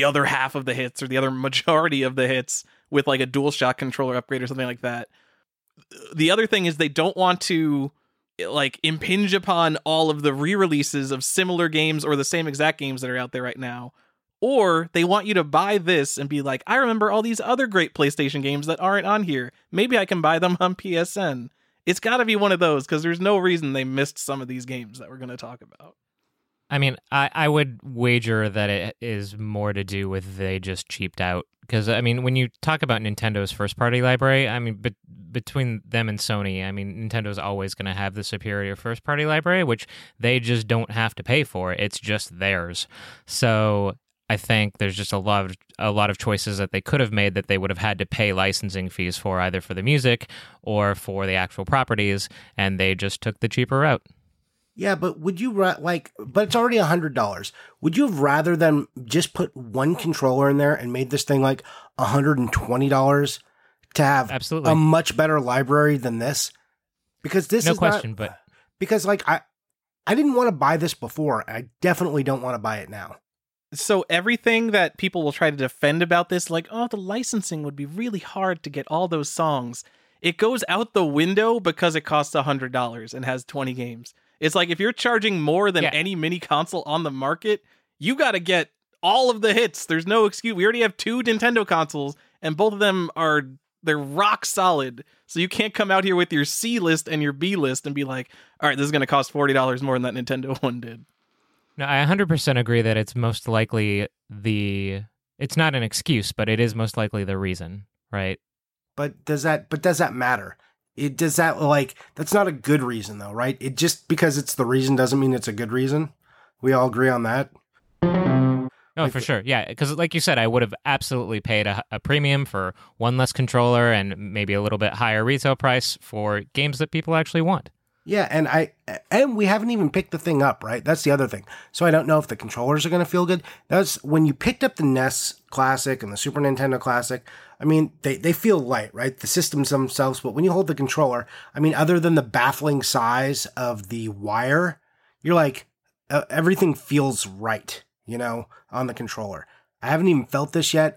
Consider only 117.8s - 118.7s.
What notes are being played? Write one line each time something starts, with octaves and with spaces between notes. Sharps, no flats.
F3
F#3
C3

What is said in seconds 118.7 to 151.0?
Oh, Like for sure. Yeah. Because, like you said, I would have absolutely paid a, a premium for one less controller and maybe a little bit higher retail price for games that people actually want. Yeah, and I and we haven't even picked the thing up, right? That's the other thing. So I don't know if the controllers are going to feel good. That's when you picked up the NES Classic and the Super Nintendo Classic. I mean, they they feel light, right? The systems themselves, but when you hold the controller, I mean, other than the baffling size of the wire, you're like uh, everything feels right, you know, on the controller. I haven't even felt this yet.